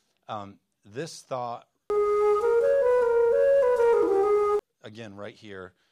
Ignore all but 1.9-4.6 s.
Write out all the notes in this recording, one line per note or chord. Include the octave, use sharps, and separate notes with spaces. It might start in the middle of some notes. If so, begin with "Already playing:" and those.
Already playing: G#4
A#4
C#5
B4
A#4
C#5
B4
A#4
G#4
E4
G4
G#4